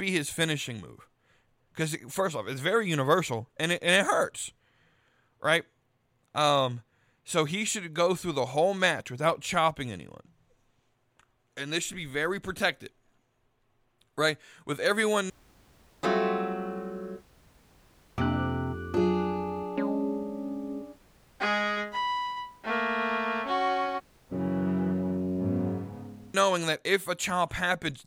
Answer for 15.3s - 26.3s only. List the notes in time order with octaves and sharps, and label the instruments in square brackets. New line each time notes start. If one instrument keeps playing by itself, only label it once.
[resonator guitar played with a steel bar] F#3 G3 A3 C4 F4 F#4
[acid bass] F2 [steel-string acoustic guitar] C3 [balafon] A#3 D4 [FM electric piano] D6 F#6
[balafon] F#3 F4 [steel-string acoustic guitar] D4 G#4
[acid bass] G#3 [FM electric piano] C#4
[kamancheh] G#3 G#4
B5
A3 A#3
C#4 F#4
[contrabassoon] F#2 [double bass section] C#3 E3 F#3
[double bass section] G#2 C#3 B3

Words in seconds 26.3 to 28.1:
knowing that if a chop happens,